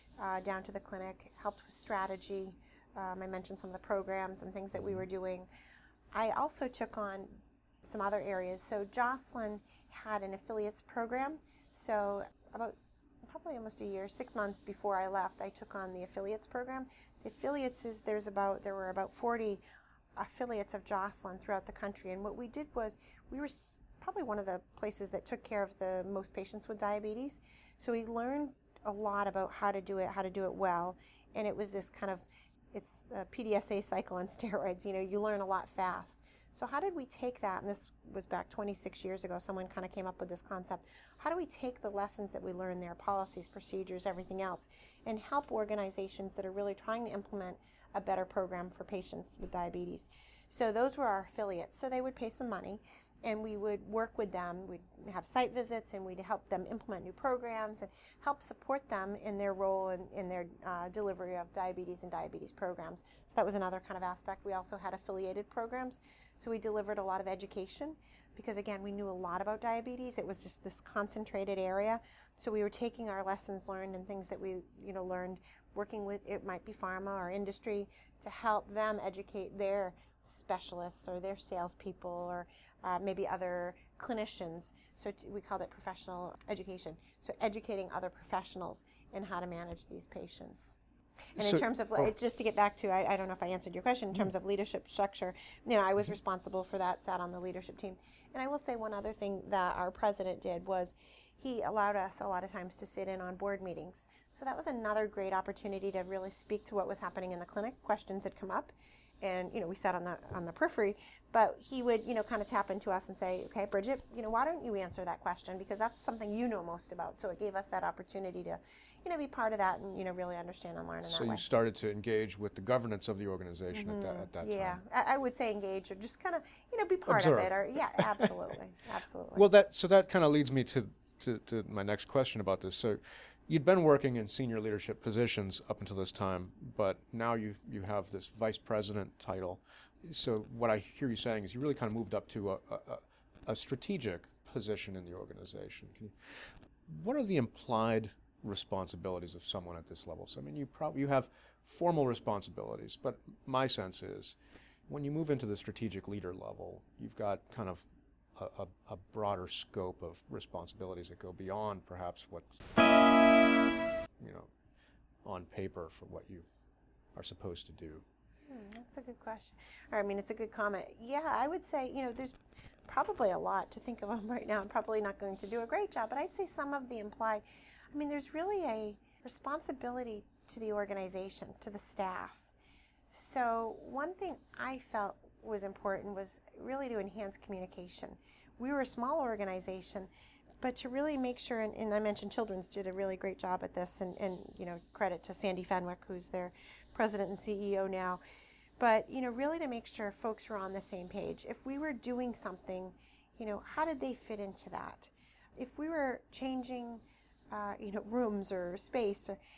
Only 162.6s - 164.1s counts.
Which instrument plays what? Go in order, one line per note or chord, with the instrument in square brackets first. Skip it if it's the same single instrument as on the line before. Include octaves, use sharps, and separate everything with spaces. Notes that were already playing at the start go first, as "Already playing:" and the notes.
[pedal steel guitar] A#3 C#4 D#5 [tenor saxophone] E4 [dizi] E5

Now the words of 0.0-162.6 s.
uh, down to the clinic, helped with strategy. Um, I mentioned some of the programs and things that we were doing. I also took on some other areas. So Joslin had an affiliates program. So about probably almost a year, six months before I left, I took on the affiliates program. The affiliates is there's about there were about 40 affiliates of Joslin throughout the country. And what we did was we were probably one of the places that took care of the most patients with diabetes. So we learned a lot about how to do it, how to do it well. And it was this kind of it's a PDSA cycle on steroids. You know, you learn a lot fast. So how did we take that? And this was back 26 years ago. Someone kind of came up with this concept. How do we take the lessons that we learned there, policies, procedures, everything else, and help organizations that are really trying to implement a better program for patients with diabetes? So those were our affiliates. So they would pay some money and we would work with them. We'd have site visits and we'd help them implement new programs and help support them in their role in, in their uh, delivery of diabetes and diabetes programs. So that was another kind of aspect. We also had affiliated programs. So we delivered a lot of education because, again, we knew a lot about diabetes. It was just this concentrated area. So we were taking our lessons learned and things that we, you know, learned working with, it might be pharma or industry, to help them educate their specialists or their salespeople or uh, maybe other clinicians. So t- we called it professional education. So educating other professionals in how to manage these patients. And so, in terms of, oh. just to get back to, I, I, don't know if I answered your question, in terms of leadership structure, you know, I was mm-hmm. responsible for that, sat on the leadership team. And I will say one other thing that our president did was he allowed us a lot of times to sit in on board meetings. So that was another great opportunity to really speak to what was happening in the clinic. Questions had come up and you know we sat on the on the periphery but he would you know kind of tap into us and say okay bridget you know why don't you answer that question? Because that's something you know most about. So it gave us that opportunity to you know be part of that and you know really understand and learn in so you started to engage with the governance of the organization mm-hmm. at that, at that yeah. time. Yeah I, would say engage or just kind of you know be part Observe. of it or yeah absolutely. Absolutely. Well that so that kind of leads me to, to to my next question about this. So you'd been working in senior leadership positions up until this time, but now you you have this vice president title. So what I hear you saying is you really kind of moved up to a, a, a strategic position in the organization. You, what are the implied responsibilities of someone at this level? So I mean, you probably you have formal responsibilities, but my sense is when you move into the strategic leader level, you've got kind of a, a, a broader scope of responsibilities that go beyond perhaps what